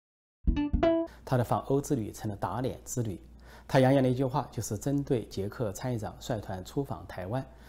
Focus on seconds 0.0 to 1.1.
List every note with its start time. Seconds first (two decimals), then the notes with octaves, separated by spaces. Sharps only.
0.47 E4
0.56 D4
0.73 D4
0.83 E4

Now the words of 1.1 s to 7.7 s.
他的访欧之旅成了打脸之旅。他扬言的一句话，就是针对捷克参议长率团出访台湾。